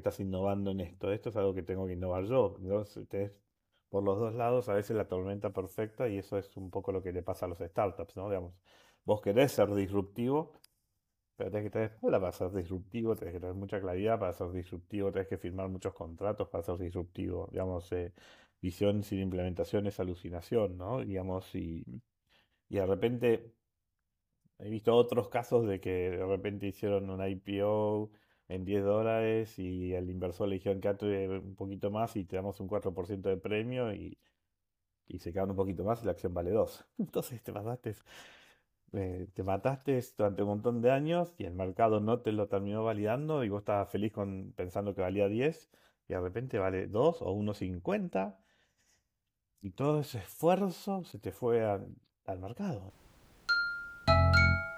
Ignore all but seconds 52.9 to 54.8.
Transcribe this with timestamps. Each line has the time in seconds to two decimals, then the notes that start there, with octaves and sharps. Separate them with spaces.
53.49 F6
54.08 F1 E5 G#5 E6
54.34 F6 C#7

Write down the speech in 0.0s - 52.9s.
estás innovando en esto? Esto es algo que tengo que innovar yo. Entonces, tenés por los dos lados a veces la tormenta perfecta y eso es un poco lo que le pasa a los startups, ¿no? Digamos, vos querés ser disruptivo, pero tenés que tener escuela para ser disruptivo, tenés que tener mucha claridad para ser disruptivo, tenés que firmar muchos contratos para ser disruptivo. Digamos, eh, visión sin implementación es alucinación, ¿no? Digamos, y, y de repente... He visto otros casos de que de repente hicieron un IPO en 10 dólares y el inversor le dijeron quédate un poquito más y te damos un 4% de premio y, y se quedan un poquito más y la acción vale dos Entonces te pasaste eh, te mataste durante un montón de años y el mercado no te lo terminó validando y vos estabas feliz con, pensando que valía 10 y de repente vale 2 o 1.50 y todo ese esfuerzo se te fue al, mercado.